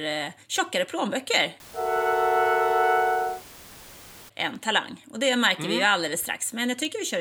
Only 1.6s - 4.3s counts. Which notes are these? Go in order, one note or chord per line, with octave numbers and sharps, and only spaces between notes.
F#4 A4 A#4 E5 F#5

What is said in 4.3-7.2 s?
än talang. Och det märker mm. vi ju alldeles strax. Men jag tycker vi kör